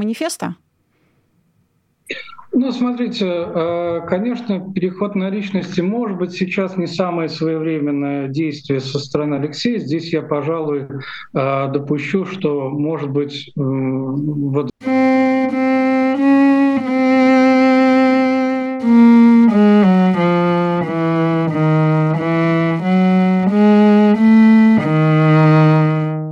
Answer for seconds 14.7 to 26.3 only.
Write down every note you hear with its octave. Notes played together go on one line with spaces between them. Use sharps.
C4
C4
C#4
C4
A#3
G#3
F#3
F3
E3
D#3
E3
F#3
G#3
A3
D#3